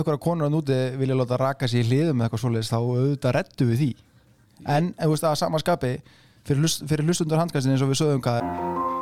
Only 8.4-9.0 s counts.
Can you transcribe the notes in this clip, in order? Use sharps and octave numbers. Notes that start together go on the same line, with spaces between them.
F2 F5
F3 A#5
C4 C6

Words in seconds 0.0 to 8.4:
einhverja konur að núti vilja láta raka sér í hliðum eða eitthvað svoleiðis þá auðvitað rettu við því en ef þú veist að sama skapi fyrir hlustundur handkastin eins og við sögum hvað